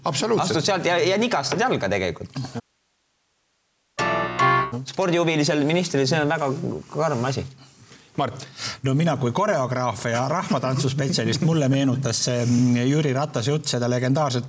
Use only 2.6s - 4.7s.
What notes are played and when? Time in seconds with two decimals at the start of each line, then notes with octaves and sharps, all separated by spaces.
3.99 B1 E3 G3 F4 A4 D5
4.39 B1 C3 F4 G4 C#6